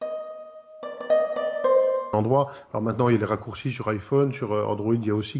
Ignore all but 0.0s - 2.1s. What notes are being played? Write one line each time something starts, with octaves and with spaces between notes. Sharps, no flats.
D#5
D5
D5
D#5
D5
C5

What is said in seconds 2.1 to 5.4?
endroit. Alors maintenant il y a les raccourcis sur iPhone sur Android il y a aussi